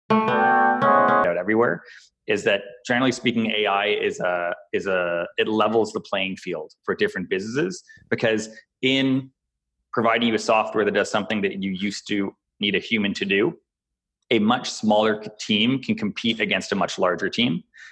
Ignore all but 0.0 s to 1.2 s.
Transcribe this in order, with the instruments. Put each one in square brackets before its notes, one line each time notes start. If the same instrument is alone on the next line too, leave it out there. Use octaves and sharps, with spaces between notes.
[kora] A3
[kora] B3 [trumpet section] F#4 A4 D5 G5
[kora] C#4 [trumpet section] E4 G#4 C5 D#5 F#5
[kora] C#4